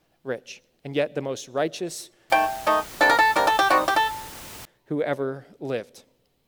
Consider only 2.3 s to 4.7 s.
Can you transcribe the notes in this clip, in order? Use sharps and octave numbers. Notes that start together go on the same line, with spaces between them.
D#3 A3 G5
D#3 A3 D#4
C3 G3 A#3 D4 A4
A#4
A4
C3 G3 A#3 D4 A#4
A4
G4
D#3 G3 C4 D#4 F#4
G4
A4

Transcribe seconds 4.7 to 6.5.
who ever lived.